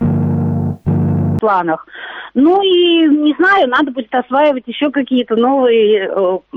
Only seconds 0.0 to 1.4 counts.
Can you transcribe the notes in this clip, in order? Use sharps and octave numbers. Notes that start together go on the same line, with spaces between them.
G2 D3 F3 A#3
G2 D3 F3 A#3